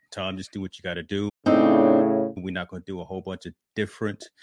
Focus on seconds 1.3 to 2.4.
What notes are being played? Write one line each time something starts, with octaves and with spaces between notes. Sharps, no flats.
A2 C#3 C4 D4 D#4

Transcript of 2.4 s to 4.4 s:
We're not going to do a whole bunch of different